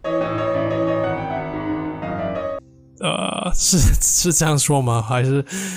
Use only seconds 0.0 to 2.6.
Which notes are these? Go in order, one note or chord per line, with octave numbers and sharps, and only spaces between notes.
E3 C#5 D#5
A2 C#5 D#5
A1 C#5 D#5
A1 D5 E5
E3 C#5 D#5
A1 C#5 D#5
G#1 F#5
G#1 G5
E5 F#5
G#1
G#2
G#1
G#1
F#1 D#5 F5
F#1 D5 E5
C#5 D#5